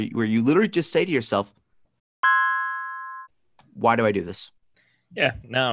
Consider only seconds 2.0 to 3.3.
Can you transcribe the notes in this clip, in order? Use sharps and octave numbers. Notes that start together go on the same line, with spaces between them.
C6 E6 F#6 G#6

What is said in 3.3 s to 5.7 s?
why do I do this? yeah no